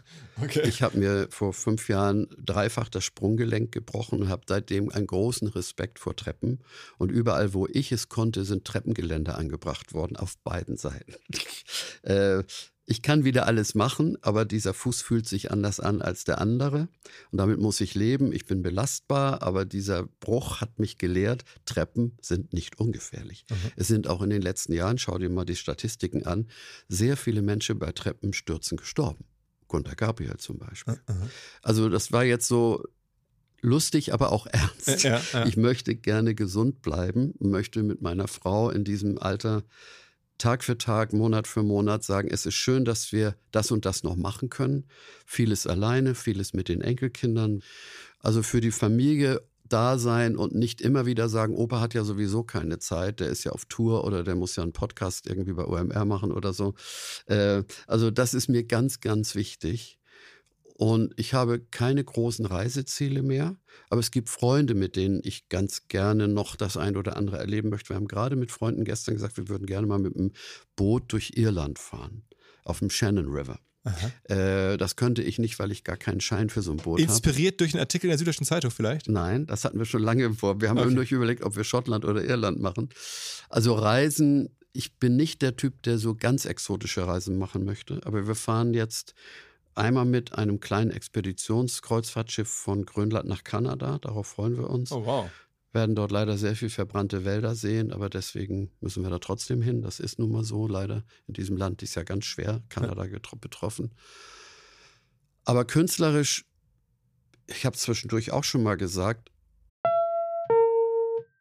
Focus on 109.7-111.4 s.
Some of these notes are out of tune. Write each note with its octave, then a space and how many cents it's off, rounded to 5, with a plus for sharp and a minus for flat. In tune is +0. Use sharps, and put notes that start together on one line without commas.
E5 +40
A#4 -35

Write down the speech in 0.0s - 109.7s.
okay. Ich habe mir vor fünf Jahren dreifach das Sprunggelenk gebrochen und habe seitdem einen großen Respekt vor Treppen. Und überall, wo ich es konnte, sind Treppengeländer angebracht worden, auf beiden Seiten. äh, ich kann wieder alles machen, aber dieser Fuß fühlt sich anders an als der andere. Und damit muss ich leben. Ich bin belastbar, aber dieser Bruch hat mich gelehrt, Treppen sind nicht ungefährlich. Mhm. Es sind auch in den letzten Jahren, schau dir mal die Statistiken an, sehr viele Menschen bei Treppenstürzen gestorben. Gunter Gabriel zum Beispiel. Mhm. Also das war jetzt so lustig, aber auch ernst. Ja, ja. Ich möchte gerne gesund bleiben, möchte mit meiner Frau in diesem Alter Tag für Tag, Monat für Monat sagen, es ist schön, dass wir das und das noch machen können. Vieles alleine, vieles mit den Enkelkindern. Also für die Familie da sein und nicht immer wieder sagen, Opa hat ja sowieso keine Zeit, der ist ja auf Tour oder der muss ja einen Podcast irgendwie bei OMR machen oder so. Äh, also das ist mir ganz, ganz wichtig. Und ich habe keine großen Reiseziele mehr, aber es gibt Freunde, mit denen ich ganz gerne noch das ein oder andere erleben möchte. Wir haben gerade mit Freunden gestern gesagt, wir würden gerne mal mit einem Boot durch Irland fahren, auf dem Shannon River. Äh, das könnte ich nicht, weil ich gar keinen Schein für so ein Boot habe. Inspiriert hab. durch einen Artikel in der Süddeutschen Zeitung vielleicht? Nein, das hatten wir schon lange vor. Wir haben okay. überlegt, ob wir Schottland oder Irland machen. Also Reisen, ich bin nicht der Typ, der so ganz exotische Reisen machen möchte, aber wir fahren jetzt Einmal mit einem kleinen Expeditionskreuzfahrtschiff von Grönland nach Kanada. Darauf freuen wir uns. Oh, wow. Werden dort leider sehr viel verbrannte Wälder sehen, aber deswegen müssen wir da trotzdem hin. Das ist nun mal so, leider. In diesem Land ist ja ganz schwer Kanada betroffen. Aber künstlerisch, ich habe zwischendurch auch schon mal gesagt,